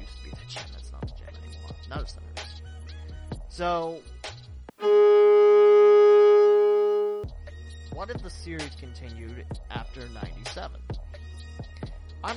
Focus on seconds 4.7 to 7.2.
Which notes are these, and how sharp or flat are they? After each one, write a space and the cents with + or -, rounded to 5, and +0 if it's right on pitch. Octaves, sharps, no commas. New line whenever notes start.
G#3 +0 G#4 +0